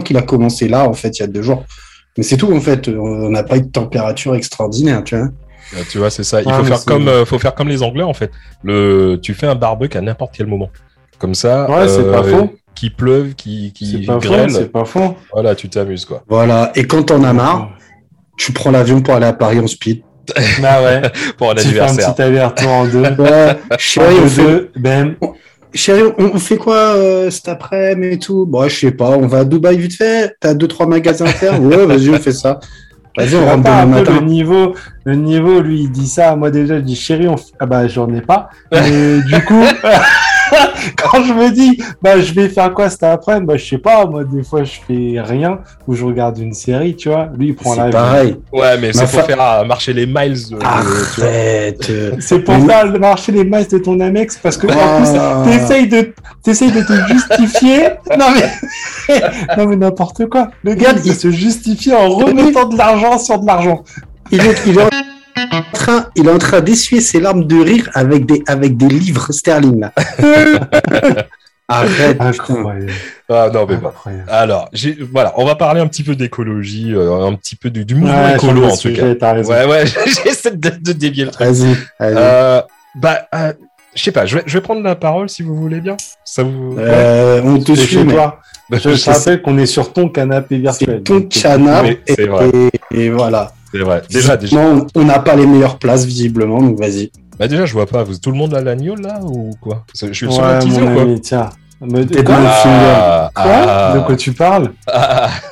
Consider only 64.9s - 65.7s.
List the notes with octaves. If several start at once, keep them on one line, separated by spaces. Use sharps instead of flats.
C#4
B3
E3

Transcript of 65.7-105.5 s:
train, il est en train d'essuyer ses larmes de rire avec des, avec des livres sterling là. Arrête. Incroyable. Ah non, mais bon. Alors, voilà, on va parler un petit peu d'écologie, euh, un petit peu du, du mouvement écolo en tout cas. Ouais, ouais, j'essaie de, de, dévier le truc. Vas-y. Euh, bah, euh, je sais pas, je vais, je vais prendre la parole si vous voulez bien. Ça vous. Euh, on te suit, toi. Bah, je, te rappelle qu'on est sur ton canapé virtuel. Ton canapé. Et, et, voilà. C'est vrai. Déjà, déjà. on n'a pas les meilleures places, visiblement, donc vas-y. Bah, déjà, je vois pas. Tout le monde a l'agneau là ou quoi? Je suis le seul à teaser quoi? Tiens. Me... De quoi, ah, ah, de quoi tu parles? Ah,